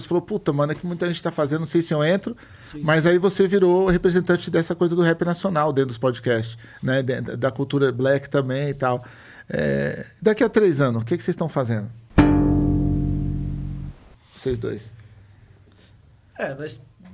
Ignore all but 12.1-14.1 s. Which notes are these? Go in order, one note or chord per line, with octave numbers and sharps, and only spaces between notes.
F#1 F2 G#2 D4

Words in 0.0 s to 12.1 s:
Você falou, puta, mano, é que muita gente está fazendo, não sei se eu entro. Mas aí você virou representante dessa coisa do rap nacional dentro dos podcasts, né? Da, da cultura black também e tal. É, daqui a três anos, o que, que vocês estão fazendo?